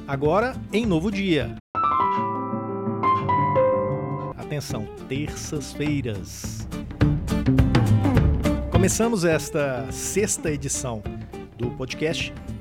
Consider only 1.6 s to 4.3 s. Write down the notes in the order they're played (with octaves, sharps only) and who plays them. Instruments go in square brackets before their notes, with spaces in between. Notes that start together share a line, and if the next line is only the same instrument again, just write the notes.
[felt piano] E6
D6
C6
[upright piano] G3 [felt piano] B5
[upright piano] A2
C4
A2
G3
A2
[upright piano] G2 [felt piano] C6
[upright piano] G1
[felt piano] B5
[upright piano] D3
[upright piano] G1 [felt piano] C5
[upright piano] G2
G1
D3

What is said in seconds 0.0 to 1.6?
Agora em novo dia.